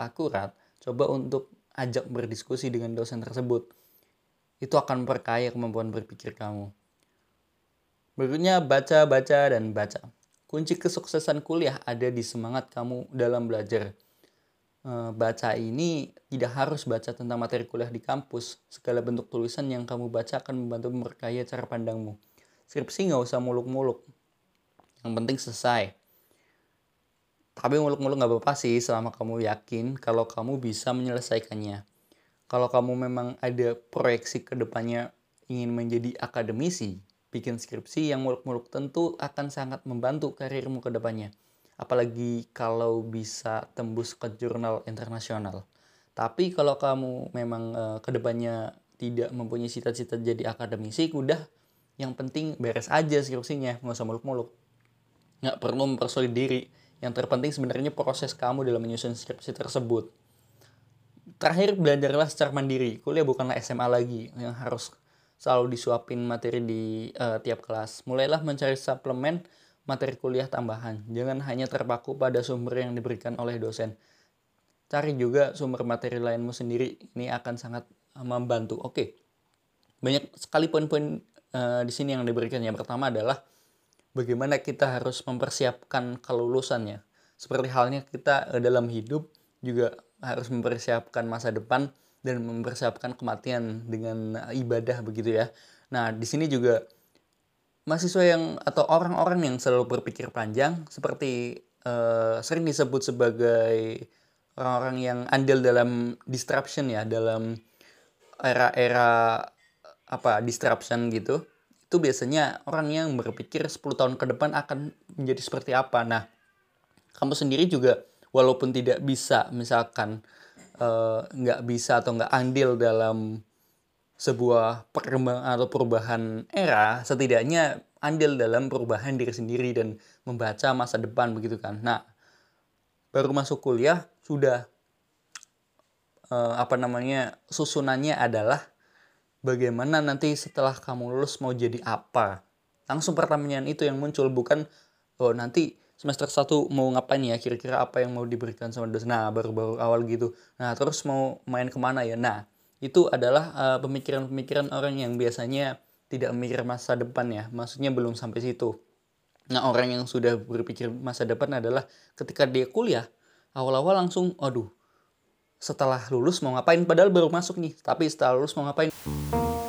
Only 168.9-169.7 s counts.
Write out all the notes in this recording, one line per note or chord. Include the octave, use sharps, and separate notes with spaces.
D2
E2 A#3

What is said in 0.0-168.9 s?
akurat, coba untuk ajak berdiskusi dengan dosen tersebut. Itu akan memperkaya kemampuan berpikir kamu. Berikutnya baca, baca, dan baca. Kunci kesuksesan kuliah ada di semangat kamu dalam belajar. Eh, baca ini tidak harus baca tentang materi kuliah di kampus. Segala bentuk tulisan yang kamu baca akan membantu memperkaya cara pandangmu. Skripsi nggak usah muluk-muluk. Yang penting selesai. Tapi muluk-muluk nggak apa-apa sih selama kamu yakin kalau kamu bisa menyelesaikannya. Kalau kamu memang ada proyeksi ke depannya ingin menjadi akademisi, bikin skripsi yang muluk-muluk tentu akan sangat membantu karirmu ke depannya. Apalagi kalau bisa tembus ke jurnal internasional. Tapi kalau kamu memang e, ke depannya tidak mempunyai cita-cita jadi akademisi, udah yang penting beres aja skripsinya, nggak usah muluk-muluk. Nggak perlu mempersulit diri. Yang terpenting sebenarnya proses kamu dalam menyusun skripsi tersebut. Terakhir, belajarlah secara mandiri. Kuliah bukanlah SMA lagi yang harus selalu disuapin materi di uh, tiap kelas. Mulailah mencari suplemen materi kuliah tambahan. Jangan hanya terpaku pada sumber yang diberikan oleh dosen. Cari juga sumber materi lainmu sendiri. Ini akan sangat uh, membantu. Oke. Banyak sekali poin-poin uh, di sini yang diberikan. Yang pertama adalah bagaimana kita harus mempersiapkan kelulusannya. Seperti halnya kita uh, dalam hidup juga harus mempersiapkan masa depan dan mempersiapkan kematian dengan ibadah begitu ya. Nah, di sini juga mahasiswa yang atau orang-orang yang selalu berpikir panjang seperti uh, sering disebut sebagai orang-orang yang andil dalam disruption ya dalam era-era apa disruption gitu itu biasanya orang yang berpikir 10 tahun ke depan akan menjadi seperti apa. Nah kamu sendiri juga walaupun tidak bisa misalkan eh, nggak uh, bisa atau nggak andil dalam sebuah perkembangan atau perubahan era setidaknya andil dalam perubahan diri sendiri dan membaca masa depan begitu kan? Nah baru masuk kuliah sudah uh, apa namanya susunannya adalah bagaimana nanti setelah kamu lulus mau jadi apa? Langsung pertanyaan itu yang muncul bukan oh nanti semester 1 mau ngapain ya? Kira-kira apa yang mau diberikan sama dosen? Nah baru-baru awal gitu. Nah terus mau main ke mana ya? Nah itu adalah eh, pemikiran-pemikiran orang yang biasanya tidak memikir masa depan ya. Maksudnya belum sampai situ. Nah orang yang sudah berpikir masa depan adalah ketika dia kuliah awal-awal langsung aduh setelah lulus mau ngapain? Padahal baru masuk nih tapi setelah lulus mau ngapain